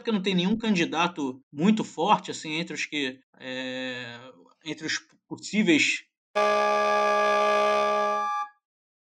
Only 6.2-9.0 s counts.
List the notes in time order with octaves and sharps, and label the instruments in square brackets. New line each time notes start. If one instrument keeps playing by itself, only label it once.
[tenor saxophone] G#3 [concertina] G#5 D6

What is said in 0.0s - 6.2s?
porque não tem nenhum candidato muito forte assim entre os que é, entre os possíveis